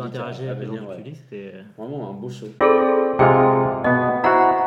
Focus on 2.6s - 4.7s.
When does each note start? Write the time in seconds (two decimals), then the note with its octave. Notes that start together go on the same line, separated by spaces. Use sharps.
2.61 C4 F4 G#4 A4 D5
3.19 C3 G#3 F4 G#4 G5
3.84 B2 B3 D#5
4.24 E4 F#4 C5 F#5 A#5